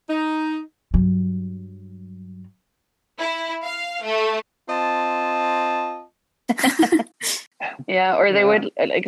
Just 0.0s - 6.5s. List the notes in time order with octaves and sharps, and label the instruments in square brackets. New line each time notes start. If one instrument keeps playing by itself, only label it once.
[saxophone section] D#4
[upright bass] G2 F#3
[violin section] E4
F5
A3
[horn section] C4 F4 D#5 A5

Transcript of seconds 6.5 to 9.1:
Yeah, or they Yeah. would like